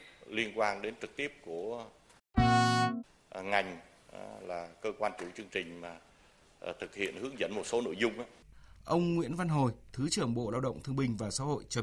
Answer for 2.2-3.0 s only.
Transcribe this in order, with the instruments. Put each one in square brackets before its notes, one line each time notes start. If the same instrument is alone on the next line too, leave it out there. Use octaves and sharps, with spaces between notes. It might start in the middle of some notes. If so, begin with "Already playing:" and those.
[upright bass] A#2 E3 [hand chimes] A#3 C4 [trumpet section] F#4 [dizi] F#5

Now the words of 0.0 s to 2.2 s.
liên quan đến trực tiếp của